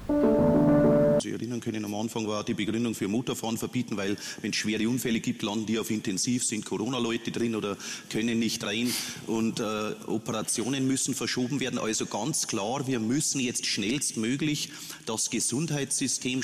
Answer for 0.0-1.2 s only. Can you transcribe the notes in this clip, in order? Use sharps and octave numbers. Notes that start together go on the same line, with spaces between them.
D4
A3
E2
D3
D4
A3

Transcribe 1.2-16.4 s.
Sie erinnern können, am Anfang war die Begründung für Motorfahren verbieten, weil wenn es schwere Unfälle gibt, landen die auf Intensiv, sind Corona-Leute drin oder können nicht rein. Und äh, Operationen müssen verschoben werden. Also ganz klar, wir müssen jetzt schnellstmöglich das Gesundheitssystem